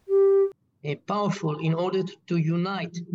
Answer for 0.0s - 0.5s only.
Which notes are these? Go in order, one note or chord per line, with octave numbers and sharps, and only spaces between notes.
G4